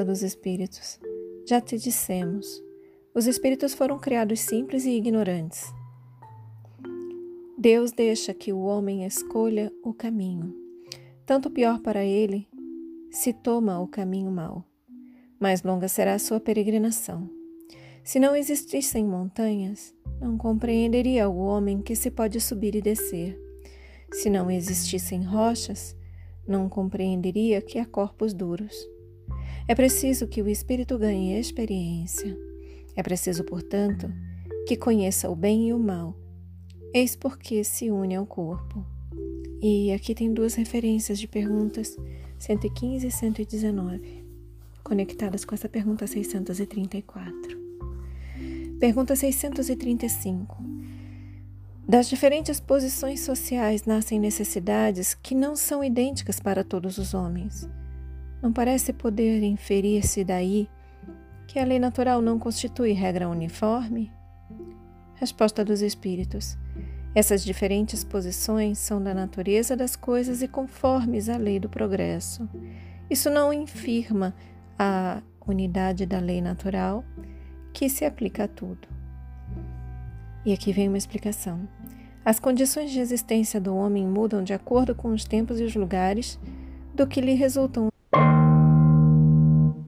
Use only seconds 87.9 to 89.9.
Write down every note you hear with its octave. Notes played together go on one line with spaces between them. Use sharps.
D#2 D#3 C5